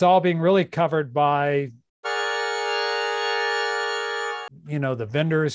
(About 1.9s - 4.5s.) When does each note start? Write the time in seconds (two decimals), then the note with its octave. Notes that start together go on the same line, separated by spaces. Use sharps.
2.05 G#4 A#4 D5 F#5 C#6 F6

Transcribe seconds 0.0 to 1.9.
all being really covered by